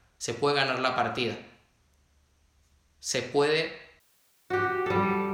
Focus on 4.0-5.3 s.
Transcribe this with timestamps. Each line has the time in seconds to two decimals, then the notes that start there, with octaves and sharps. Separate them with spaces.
4.50 F#4 G4
4.86 G3 A4